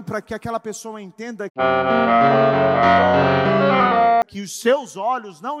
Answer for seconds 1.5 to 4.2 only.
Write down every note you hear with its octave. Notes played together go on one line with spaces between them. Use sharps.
F#2 C3
C3
A#3
A#2
C#3
A2
F#2 A2
A#2
F#2
B2
C#3
C3
E3 G3
C#4
C4
F2 B3
A#3